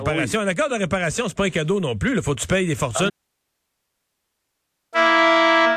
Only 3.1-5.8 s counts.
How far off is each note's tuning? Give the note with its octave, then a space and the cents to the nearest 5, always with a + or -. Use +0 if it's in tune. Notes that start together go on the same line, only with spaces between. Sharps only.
A#3 +0 E4 +0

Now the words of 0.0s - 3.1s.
réparation. Un accord de réparation, c'est pas un cadeau non plus. Il faut que tu payes des fortunes.